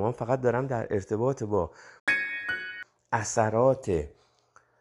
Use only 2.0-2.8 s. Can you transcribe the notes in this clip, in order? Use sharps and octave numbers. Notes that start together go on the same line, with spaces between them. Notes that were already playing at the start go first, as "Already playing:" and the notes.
G#6 A#6 C#7 D#7
F#6